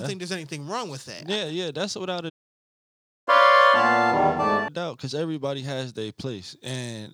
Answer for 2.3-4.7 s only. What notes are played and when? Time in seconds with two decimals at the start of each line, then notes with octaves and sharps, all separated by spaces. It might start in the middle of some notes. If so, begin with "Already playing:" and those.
3.28 B4 C#5 D5 F5 C6
3.74 A#2 B3 F5 A5
4.12 E2 D#3 G3
4.39 G#2 A3 D5 A5